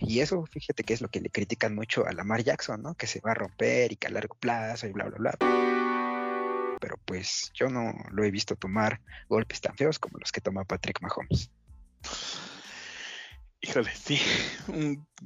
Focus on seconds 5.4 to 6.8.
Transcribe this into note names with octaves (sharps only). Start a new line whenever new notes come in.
B3 D4 F#4 G4 B4